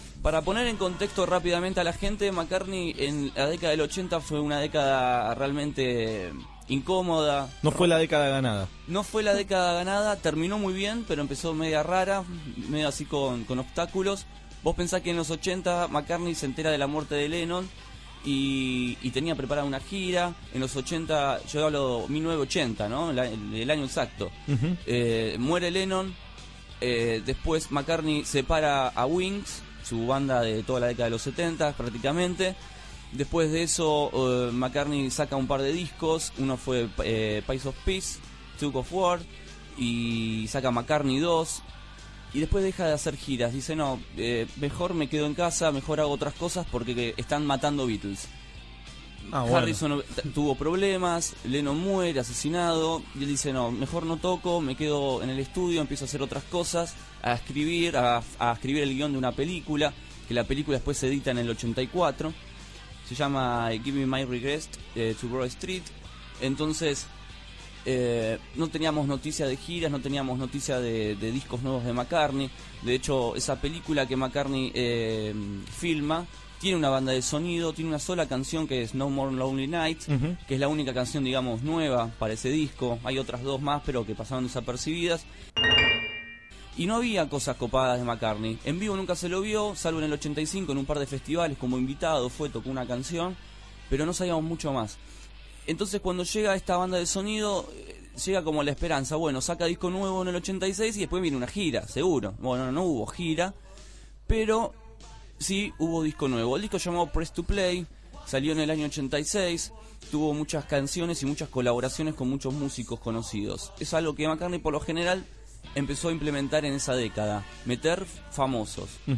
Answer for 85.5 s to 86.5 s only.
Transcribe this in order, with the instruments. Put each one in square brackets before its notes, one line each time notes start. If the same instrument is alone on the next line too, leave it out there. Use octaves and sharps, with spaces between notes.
[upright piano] F7
A#6
F7
D7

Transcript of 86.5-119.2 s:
Y no había cosas copadas de McCartney. En vivo nunca se lo vio, salvo en el 85 en un par de festivales como invitado, fue, tocó una canción, pero no sabíamos mucho más. Entonces cuando llega esta banda de sonido, llega como la esperanza, bueno, saca disco nuevo en el 86 y después viene una gira, seguro. Bueno, no, hubo gira, pero sí hubo disco nuevo. El disco llamado Press to Play, salió en el año 86, tuvo muchas canciones y muchas colaboraciones con muchos músicos conocidos. Es algo que McCartney por lo general empezó a implementar en esa década, meter famosos.